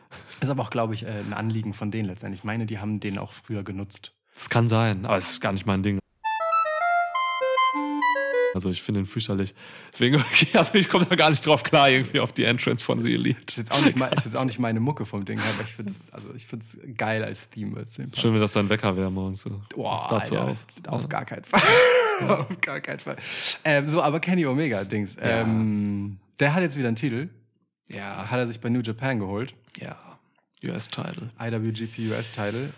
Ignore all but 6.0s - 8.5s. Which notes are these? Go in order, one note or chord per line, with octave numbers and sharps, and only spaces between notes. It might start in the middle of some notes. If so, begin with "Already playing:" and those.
A5
E5
E6
D#5
F5
C6
C5
C6
D4
B5
C#5
B4